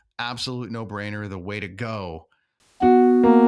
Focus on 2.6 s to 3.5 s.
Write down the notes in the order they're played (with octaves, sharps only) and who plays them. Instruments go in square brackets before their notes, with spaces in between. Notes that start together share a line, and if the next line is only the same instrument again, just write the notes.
[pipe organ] B3 [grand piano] F#4
[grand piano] A#3